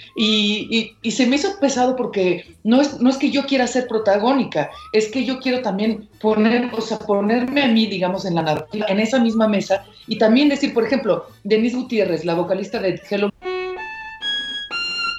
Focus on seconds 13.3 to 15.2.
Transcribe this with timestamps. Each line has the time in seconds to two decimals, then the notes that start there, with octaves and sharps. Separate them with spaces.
13.43 F#4
13.78 A5
14.22 G#6
14.72 F6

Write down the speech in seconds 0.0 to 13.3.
Y, se me hizo pesado porque no es, no es que yo quiera ser protagónica, es que yo quiero también poner, o sea, ponerme a mí, digamos, en la narrativa, en esa misma mesa, y también decir, por ejemplo, Denise Gutiérrez, la vocalista de Hello